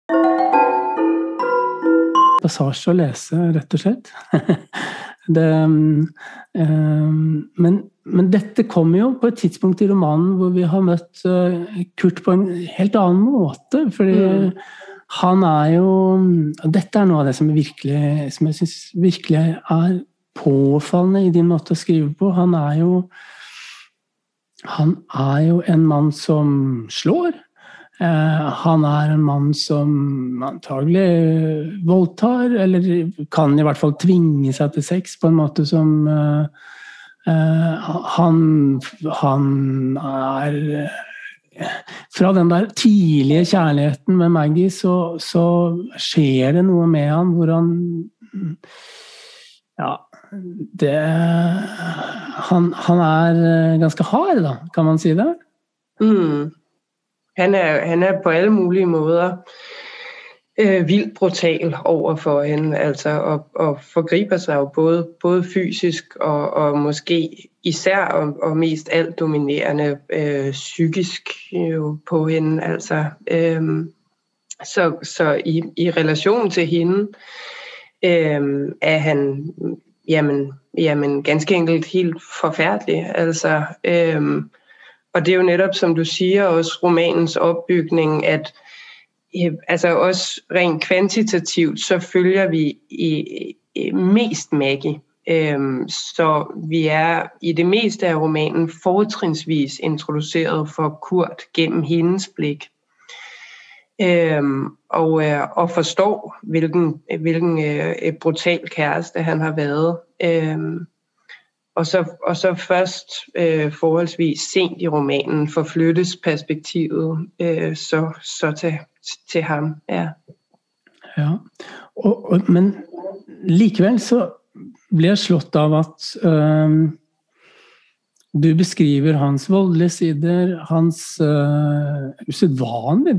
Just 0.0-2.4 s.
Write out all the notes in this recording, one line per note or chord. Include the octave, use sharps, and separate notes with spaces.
E4 G4 C5 E5
F#5
G5
D4 F#4 B4 A5
E4 A4 C5
F#4 B4 B5
E4 B4
C6